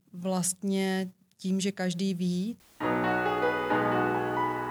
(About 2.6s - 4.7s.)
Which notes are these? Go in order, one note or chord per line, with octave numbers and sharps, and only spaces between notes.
B1 B2 F#3 B3 D#4
F#4
G#4
B4
G#4
B1 B2 G#3 B3 D#4
F#4
G#5
B5